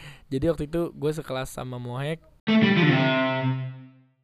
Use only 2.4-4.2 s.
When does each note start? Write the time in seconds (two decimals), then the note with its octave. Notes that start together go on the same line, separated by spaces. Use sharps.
2.48 A3
2.63 G3
2.77 F3
2.82 D3
2.89 C3